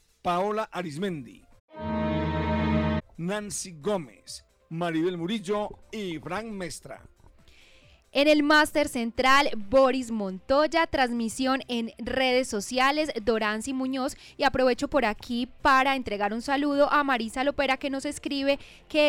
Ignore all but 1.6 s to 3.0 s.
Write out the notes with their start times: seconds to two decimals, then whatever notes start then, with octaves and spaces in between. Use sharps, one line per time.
1.75 E2 D#3 A3 D#4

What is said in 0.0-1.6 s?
Paola Arismendi,